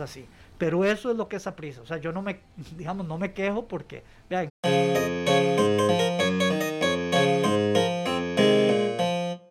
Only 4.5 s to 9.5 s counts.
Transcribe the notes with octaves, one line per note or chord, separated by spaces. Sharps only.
C#3 F3
F2 D#5
C#3 F3 C#5
G#2 C5
C5
F3
A#4
F#2 C#5
C#5
D#3
D#5
F2 C#5
C#3 F3 C#5
G#2 C5
F3 A#4
F2 C4
C3 D#3 G#3
A#2
F3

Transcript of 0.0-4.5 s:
así. Pero eso es lo que es prisa. O sea, yo no me, digamos, no me quejo porque, vean,